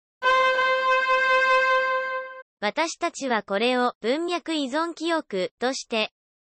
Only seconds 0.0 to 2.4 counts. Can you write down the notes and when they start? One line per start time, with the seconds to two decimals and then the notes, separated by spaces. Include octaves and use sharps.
0.24 C5
0.58 C5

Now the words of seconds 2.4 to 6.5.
私たちはこれを文脈依存記憶として、